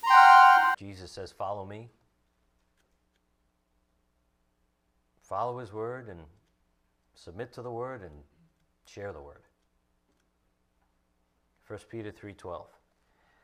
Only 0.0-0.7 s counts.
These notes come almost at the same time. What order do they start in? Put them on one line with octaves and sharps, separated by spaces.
A#5 C6 G5 F#5 F6